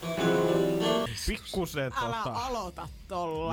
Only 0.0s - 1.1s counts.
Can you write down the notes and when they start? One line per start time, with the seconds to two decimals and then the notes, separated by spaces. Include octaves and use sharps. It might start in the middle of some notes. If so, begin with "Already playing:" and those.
0.02 E3
0.17 C#2 E3 F#3 C4
0.48 G3
0.80 A3 A#3 D4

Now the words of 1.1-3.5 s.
pikkusen Älä tota, aloita tolla.